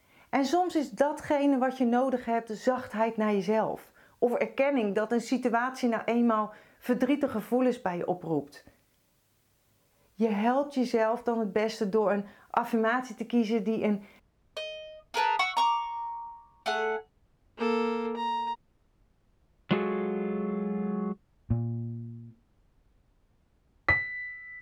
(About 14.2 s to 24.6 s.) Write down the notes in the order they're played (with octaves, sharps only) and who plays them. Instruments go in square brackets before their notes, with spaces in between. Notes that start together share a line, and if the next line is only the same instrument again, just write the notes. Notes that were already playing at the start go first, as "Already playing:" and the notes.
[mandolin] D#5
G#4 A#4 B4 A5
F#5 C#6 E6
A#5 C#6 D6
A3 G#4 F#5
[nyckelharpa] A#3 A4
A#5
[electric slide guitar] F#3 G#3 F4 F#4 G#4 A4
[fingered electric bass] A#2
[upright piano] B6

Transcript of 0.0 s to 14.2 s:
En soms is datgene wat je nodig hebt zachtheid naar jezelf. Of erkenning dat een situatie nou eenmaal verdrietige gevoelens bij je oproept. Je helpt jezelf dan het beste door een affirmatie te kiezen die een